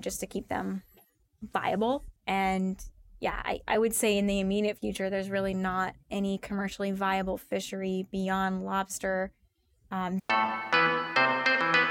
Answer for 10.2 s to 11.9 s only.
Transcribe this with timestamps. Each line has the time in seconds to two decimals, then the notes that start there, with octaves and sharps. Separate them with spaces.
10.30 A2 A3 A4
10.73 E3 B3 B4
11.16 C3 C4 C5
11.46 C4 C5
11.61 E3
11.74 B3 B4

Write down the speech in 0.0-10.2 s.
just to keep them viable, and yeah, I, I would say in the immediate future, there's really not any commercially viable fishery beyond lobster um,